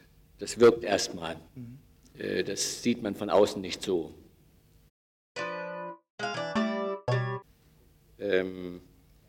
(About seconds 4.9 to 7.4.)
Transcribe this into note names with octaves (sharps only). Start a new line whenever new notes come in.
F3 D4 B4
G#3 F5
E3 D4
G3 A3 E4 D5
B2 G3 C#5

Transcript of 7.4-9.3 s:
Ähm,